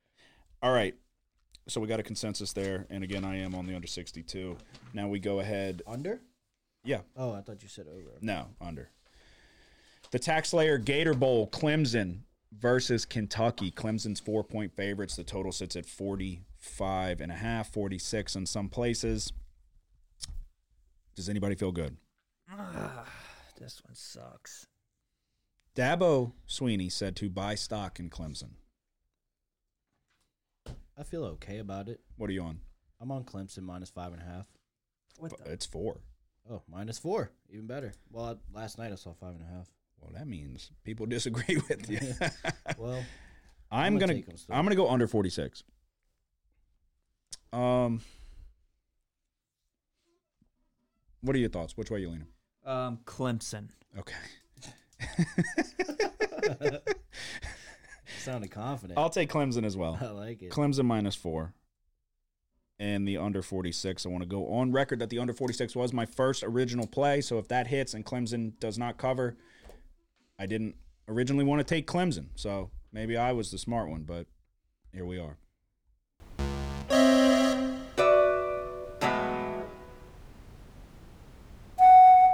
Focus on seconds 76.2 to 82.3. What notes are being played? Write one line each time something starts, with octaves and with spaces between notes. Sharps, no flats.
C#2
C4 C#5 D#5 E5
F#4 B4 D5 E5
A2 E3 F#3 G#3 B3
F#5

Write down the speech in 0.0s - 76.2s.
All right. So we got a consensus there, and again, I am on the under sixty-two. Now we go ahead. Under? Yeah, Oh, I thought you said over. no, under. The TaxSlayer Gator Bowl, Clemson versus Kentucky. Clemson's four-point favorites. The total sits at 45 and a half, 46 in some places. Does anybody feel good? This one sucks. Dabo Swinney said to buy stock in Clemson. I feel okay about it. What are you on? I'm on Clemson minus five and a half. What the? It's four. Oh, minus four. Even better. Well, I, last night I saw five and a half. Well, that means people disagree with you. Well, I'm I'm gonna gonna, take 'em still. I'm gonna go under 46. Um, what are your thoughts? Which way you leaning? Um, Clemson. Okay, sounded confident. I'll take Clemson as well. I like it. Clemson minus four, and the under 46. I want to go on record that the under 46 was my first original play. So if that hits and Clemson does not cover, I didn't originally want to take Clemson. So maybe I was the smart one, but here we are.